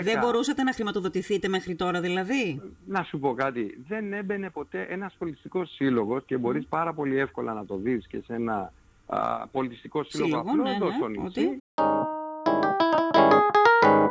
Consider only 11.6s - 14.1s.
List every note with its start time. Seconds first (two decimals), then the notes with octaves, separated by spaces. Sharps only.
11.78 G#2 D#3 G3 C#4 D#4
12.46 G#2 D#3 G3 C#4 E4
12.63 G4
12.80 E4
12.93 D#4
12.98 E4
13.14 G#2 D#3 G3 C#4 E4
13.31 G#4
13.55 G#4
13.65 A#4
13.82 G#2 D#3 G3 C#4 B4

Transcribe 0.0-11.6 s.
Δεν μπορούσατε να χρηματοδοτηθείτε μέχρι τώρα δηλαδή; Να σου πω κάτι. Δεν έμπαινε ποτέ ένας πολιτιστικός σύλλογος και μπορείς πάρα πολύ εύκολα να το δεις και σε ένα α, πολιτιστικό σύλλογο, σύλλογο ναι, εδώ ναι, στο νησί.